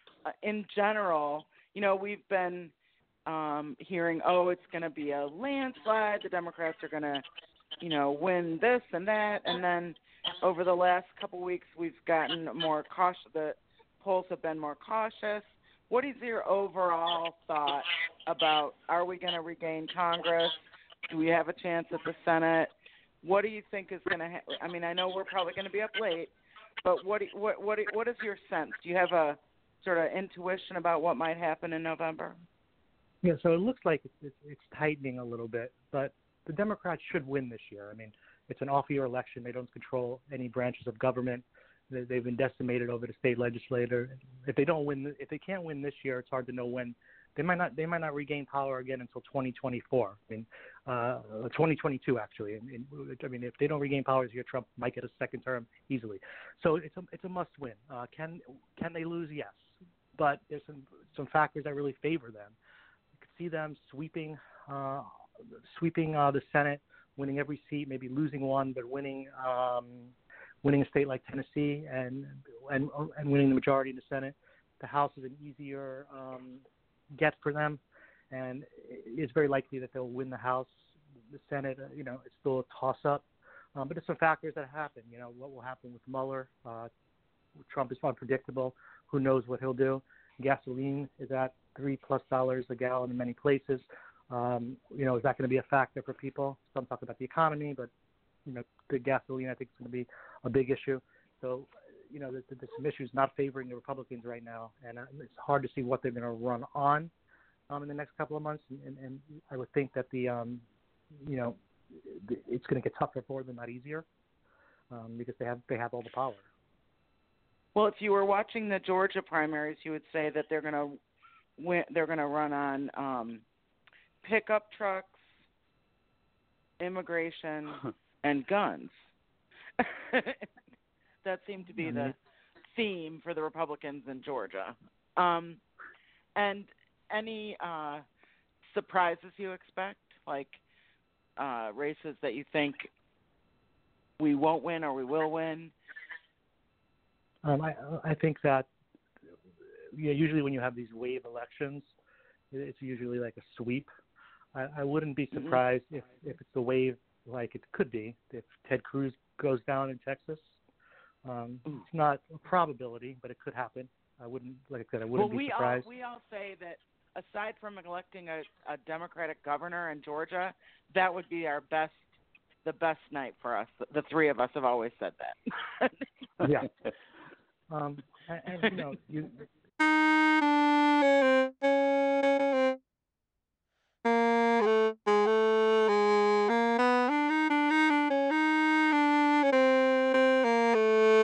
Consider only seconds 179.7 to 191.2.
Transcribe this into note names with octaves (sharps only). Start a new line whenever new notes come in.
D#4
D4
C#4
C4
C#4
C#4
C#4
C4
A#3
G#3
A3
G#3
A3
G#3
A#3
B3
D4
D#4
D4
D#4
D4
C#4
D#4
D4
C#4
C4
C4
A#3
A3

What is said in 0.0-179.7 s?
uh, in general, you know, we've been um, hearing, oh, it's going to be a landslide. The Democrats are going to, you know, win this and that, and then over the last couple weeks, we've gotten more cautious. The polls have been more cautious. What is your overall thought about are we going to regain Congress? Do we have a chance at the Senate? What do you think is going to happen? I mean, I know we're probably going to be up late, but what do, what what what is your sense? Do you have a sort of intuition about what might happen in November? Yeah, so it looks like it's, it's, tightening a little bit, but the Democrats should win this year. I mean, it's an off-year election. They don't control any branches of government. They, they've been decimated over the state legislature. If they don't win, if they can't win this year, it's hard to know when they might not. They might not regain power again until 2024. I mean, uh, 2022 actually. I mean, if they don't regain power year, Trump might get a second term easily. So it's a it's a must-win. Uh, can can they lose? Yes, but there's some some factors that really favor them could see them sweeping uh, sweeping uh, the Senate, winning every seat, maybe losing one, but winning um, winning a state like Tennessee and and and winning the majority in the Senate. The House is an easier um, get for them, and it's very likely that they'll win the House. The Senate, uh, you know, it's still a toss up. Um, but there's some factors that happen. You know, what will happen with Mueller? Uh, Trump is unpredictable. Who knows what he'll do? Gasoline is at three plus dollars a gallon in many places. Um, you know, is that going to be a factor for people? Some talk about the economy, but you know, the gasoline I think is going to be a big issue. So, you know, there's, there's some issues not favoring the Republicans right now, and uh, it's hard to see what they're going to run on um, in the next couple of months. And, and, and I would think that the, um, you know, it's going to get tougher for them, not easier, um, because they have they have all the power. Well, if you were watching the Georgia primaries, you would say that they're going to win. They're going to run on um, pickup trucks, immigration, and guns. that seemed to be the theme for the Republicans in Georgia. Um, and any uh, surprises you expect, like uh, races that you think we won't win or we will win? Um, I I think that yeah, usually when you have these wave elections, it's usually like a sweep. I, I wouldn't be surprised if if it's a wave like it could be if Ted Cruz goes down in Texas. Um, it's not a probability, but it could happen. I wouldn't like I said. I wouldn't well, be we surprised. all we all say that aside from electing a, a Democratic governor in Georgia, that would be our best the best night for us. The three of us have always said that. yeah. Um, and, and you know you